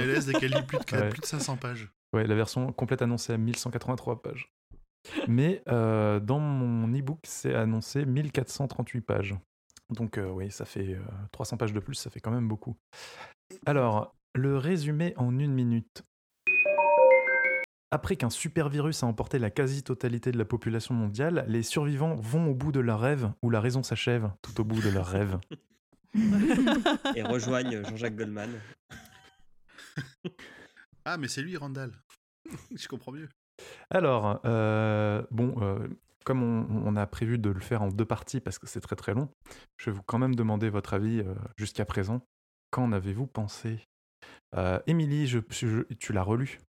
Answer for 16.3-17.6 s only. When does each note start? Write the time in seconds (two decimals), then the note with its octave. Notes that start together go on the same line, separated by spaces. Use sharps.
16.47 D#7
16.66 D5
16.78 A#5
16.98 C5
17.11 C7
17.27 G6
17.44 C#7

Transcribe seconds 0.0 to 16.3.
PLS dès qu'elle lit plus de, Ouais. plus de 500 pages. Ouais, la version complète annoncée à 1183 pages. Mais euh, dans mon e-book, c'est annoncé 1438 pages. Donc euh, oui, ça fait euh, 300 pages de plus, ça fait quand même beaucoup. Alors, le résumé en une minute.